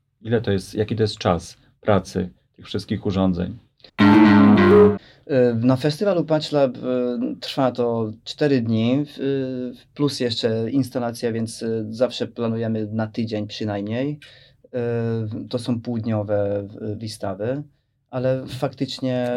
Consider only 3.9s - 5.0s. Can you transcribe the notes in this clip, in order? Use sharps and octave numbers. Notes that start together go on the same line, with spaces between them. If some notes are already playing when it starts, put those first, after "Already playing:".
G#2 D4
A2 D#4
G#2 D4
C#4
B3
G2 F4
G#4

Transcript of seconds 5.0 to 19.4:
Y, Na festiwalu PatchLab y, trwa to 4 dni, y, plus jeszcze instalacja, więc zawsze planujemy na tydzień przynajmniej. To są półdniowe wystawy, ale faktycznie...